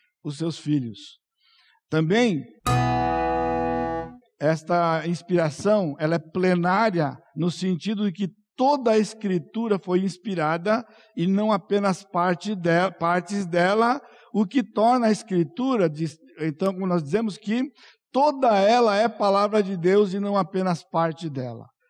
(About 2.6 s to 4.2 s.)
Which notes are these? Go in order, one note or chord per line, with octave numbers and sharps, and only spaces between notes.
B1 B2 E3 B3 D#6